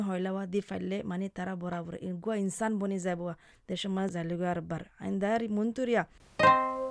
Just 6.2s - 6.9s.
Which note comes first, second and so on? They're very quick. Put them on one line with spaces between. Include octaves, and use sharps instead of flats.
D#5 C5 C4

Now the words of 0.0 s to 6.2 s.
হইলাওয়া দি ফাইলে মানে তারা বরাবর গুয়া ইনসান বনি যাব দেশমা জালিগো আর বার আইন্দার মন্তুরিয়া